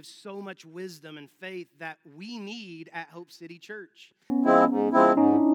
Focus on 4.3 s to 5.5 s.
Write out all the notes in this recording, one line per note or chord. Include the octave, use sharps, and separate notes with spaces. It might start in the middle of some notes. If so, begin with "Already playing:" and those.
Already playing: B3 C#4
F3 G#3 C4 E4
G#2
F3 G#3 C4 E4
G#2 C#4 D#4
D4 E4